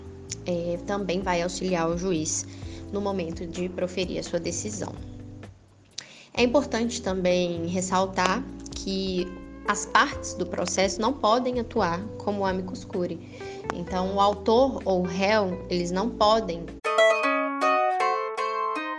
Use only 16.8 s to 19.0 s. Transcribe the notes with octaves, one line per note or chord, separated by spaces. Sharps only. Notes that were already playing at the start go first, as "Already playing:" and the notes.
A3 D#5
E5
D#5
C#4
F#4 D#5
A3 C5
A3 C5
D#4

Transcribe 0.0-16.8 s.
é, também vai auxiliar o juiz no momento de proferir a sua decisão. É importante também ressaltar que as partes do processo não podem atuar como amicus curiae. Então, o autor ou o réu, eles não podem,